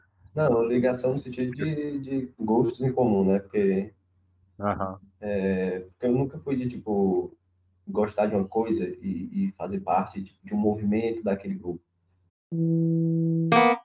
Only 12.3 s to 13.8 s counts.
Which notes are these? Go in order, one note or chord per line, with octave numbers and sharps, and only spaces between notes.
E3
A#3 B3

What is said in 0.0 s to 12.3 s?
Não, ligação no sentido de, de gostos em comum, né? Porque, Aham. é, porque eu nunca fui de, tipo, gostar de uma coisa e, e fazer parte de, de um movimento daquele grupo.